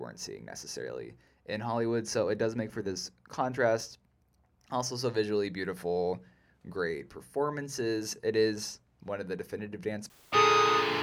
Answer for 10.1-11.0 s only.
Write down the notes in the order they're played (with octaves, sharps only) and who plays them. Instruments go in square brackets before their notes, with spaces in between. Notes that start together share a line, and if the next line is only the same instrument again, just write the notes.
[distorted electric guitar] A#2 D3 [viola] G#4 A4 [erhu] D#6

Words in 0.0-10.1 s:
weren't seeing necessarily in Hollywood. So it does make for this contrast. Also, so visually beautiful, great performances. It is one of the definitive dance